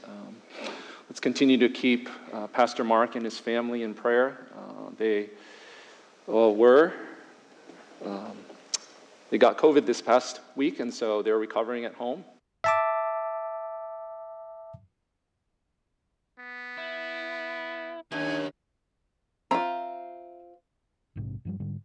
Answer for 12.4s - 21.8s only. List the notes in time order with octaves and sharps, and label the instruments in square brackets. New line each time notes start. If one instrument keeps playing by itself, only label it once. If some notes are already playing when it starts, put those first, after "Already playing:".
[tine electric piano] E5 A5 D6
[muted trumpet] B3
[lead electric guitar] E4
[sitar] D#2 [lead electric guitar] D#3 C#4 [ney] D4 [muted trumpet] G#5
[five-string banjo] C4 F4 [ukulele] E5 A#5
[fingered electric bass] A#1 G#2 C3
G2 F3 G3
G#2 D3 G3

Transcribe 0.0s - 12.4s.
Um, let's continue to keep uh, Pastor Mark and his family in prayer. Uh, they were. Um, they got COVID this past week, and so they're recovering at home.